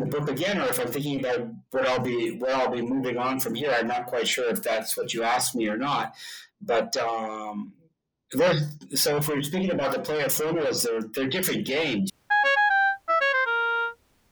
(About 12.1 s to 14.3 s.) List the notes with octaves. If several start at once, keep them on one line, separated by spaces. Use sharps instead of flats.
G#5
C#5
G#5
G5
E5
C#5
C5
A#4